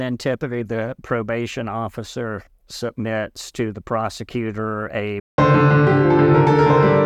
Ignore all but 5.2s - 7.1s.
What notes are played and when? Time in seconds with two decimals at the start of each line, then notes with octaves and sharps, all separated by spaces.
5.38 D3 C5
5.54 D3
5.70 D3
5.87 D3 G4
6.03 F3
6.10 A4
6.19 D3
6.34 D3 A#4
6.47 D3 A4
6.59 A#4
6.66 D3 C5
6.83 G3 D5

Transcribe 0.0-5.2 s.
then typically the probation officer submits to the prosecutor a